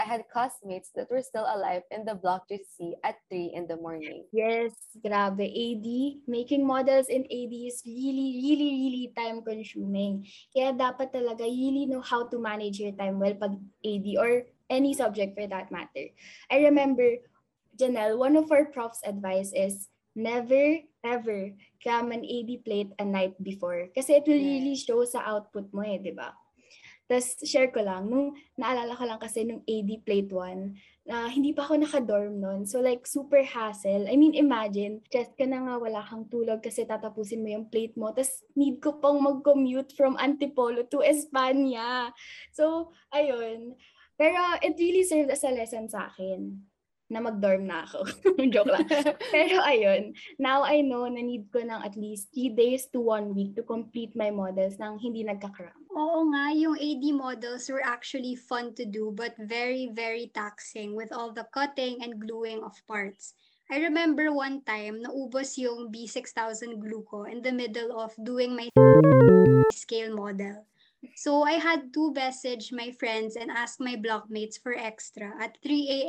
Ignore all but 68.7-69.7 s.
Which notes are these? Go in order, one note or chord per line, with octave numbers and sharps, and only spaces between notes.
C3 A4 C5
D#3
C#5
C3 C5
A#4
F#3 A4
C3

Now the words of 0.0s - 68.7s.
had classmates that were still alive in the block GC at 3 in the morning. Yes, grabe. AD, making models in AD is really, really, really time consuming. Kaya dapat talaga really know how to manage your time well pag AD or any subject for that matter. I remember, Janelle, one of our prof's advice is never, ever cram an AD plate a night before. Kasi it will really show sa output mo eh, di ba? Tapos share ko lang, nung naalala ko lang kasi nung AD plate 1, uh, hindi pa ako naka-dorm noon. So like super hassle. I mean, imagine, just ka na nga wala kang tulog kasi tatapusin mo yung plate mo. Tapos need ko pang mag-commute from Antipolo to Espanya. So, ayun. Pero it really served as a lesson sa akin na mag-dorm na ako. Joke lang. Pero ayun, now I know na need ko ng at least 3 days to 1 week to complete my models nang hindi nagka-cramp. Oo nga, yung AD models were actually fun to do but very, very taxing with all the cutting and gluing of parts. I remember one time, naubos yung B6000 glue ko in the middle of doing my